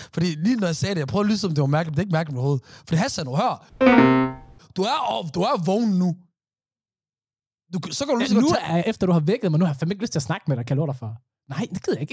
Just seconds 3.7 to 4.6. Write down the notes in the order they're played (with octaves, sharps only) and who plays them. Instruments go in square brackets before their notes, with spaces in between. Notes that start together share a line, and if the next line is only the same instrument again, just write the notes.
[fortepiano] C4
B3
A#3
C3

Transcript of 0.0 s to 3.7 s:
Fordi lige når jeg sagde det, jeg prøvede at lyde som det var mærkeligt, men det er ikke mærkeligt overhovedet. Fordi Hassan, du hør,